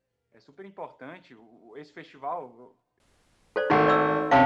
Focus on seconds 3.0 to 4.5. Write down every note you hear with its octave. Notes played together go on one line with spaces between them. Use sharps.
A4 C5 D5
G#1 A3 D#4 A#4 F#5
D5 E6
C3 C#4 F5 A5